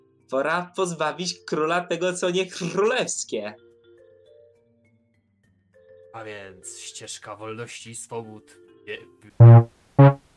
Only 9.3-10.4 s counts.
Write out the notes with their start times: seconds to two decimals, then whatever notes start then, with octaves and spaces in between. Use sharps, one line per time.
9.40 A#2
9.99 C#3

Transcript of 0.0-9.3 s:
Pora pozbawić króla tego, co nie królewskie. A więc ścieżka wolności i swobód bie-